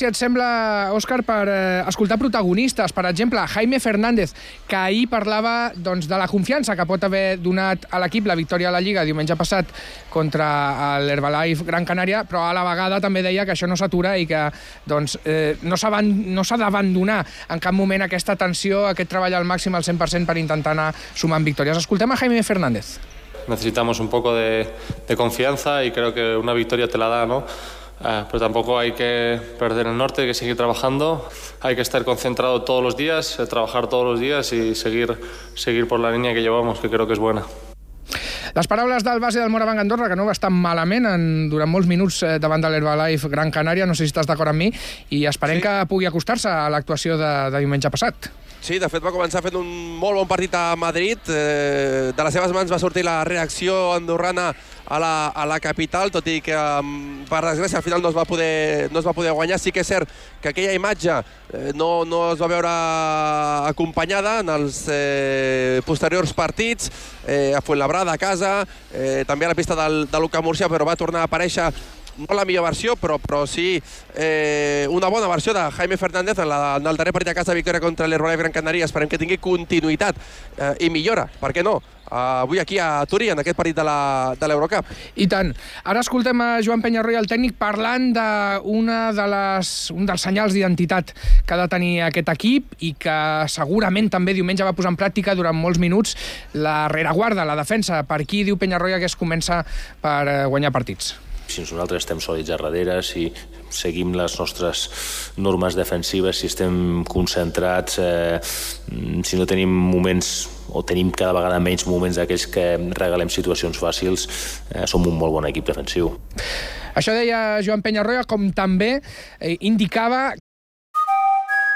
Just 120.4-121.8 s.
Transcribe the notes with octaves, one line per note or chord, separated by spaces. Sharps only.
D#6
G5
G#6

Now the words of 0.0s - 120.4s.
si et sembla, Òscar, per eh, escoltar protagonistes. Per exemple, Jaime Fernández, que ahir parlava doncs, de la confiança que pot haver donat a l'equip la victòria a la Lliga diumenge passat contra l'Herbalife Gran Canària, però a la vegada també deia que això no s'atura i que doncs, eh, no s'ha no d'abandonar en cap moment aquesta tensió, aquest treball al màxim al 100% per intentar anar sumant victòries. Escoltem a Jaime Fernández. Necesitamos un poco de, de confianza y creo que una victoria te la da, ¿no? Eh, pero tampoco hay que perder el norte, hay que seguir trabajando, hay que estar concentrado todos los días, eh, trabajar todos los días y seguir, seguir por la línea que llevamos, que creo que es buena. Les paraules del base del Moravang Andorra, que no va estar malament en, durant molts minuts eh, davant de l'Herbalife Gran Canària, no sé si estàs d'acord amb mi, i esperem sí. que pugui acostar-se a l'actuació de, de diumenge passat. Sí, de fet va començar fent un molt bon partit a Madrid. Eh, de les seves mans va sortir la reacció andorrana a la, a la capital, tot i que per desgràcia al final no es va poder, no es va poder guanyar. Sí que és cert que aquella imatge eh, no, no es va veure acompanyada en els eh, posteriors partits, eh, a Fuenlabrada, a casa, eh, també a la pista del, de Luca Murcia, però va tornar a aparèixer no la millor versió, però, però sí eh, una bona versió de Jaime Fernández en, la, en el darrer partit a casa victòria contra l'Herbalife Gran Canària. Esperem que tingui continuïtat eh, i millora, per què no? Uh, avui aquí a Turí, en aquest partit de l'Eurocup. I tant. Ara escoltem a Joan Penyarroia, el tècnic, parlant d'una de les, un dels senyals d'identitat que ha de tenir aquest equip i que segurament també diumenge va posar en pràctica durant molts minuts la rereguarda, la defensa. Per aquí diu Penyarroia que es comença per eh, guanyar partits si nosaltres estem sòlids a darrere, si seguim les nostres normes defensives, si estem concentrats, eh, si no tenim moments o tenim cada vegada menys moments d'aquells que regalem situacions fàcils, eh, som un molt bon equip defensiu. Això deia Joan Penyarroia, com també eh, indicava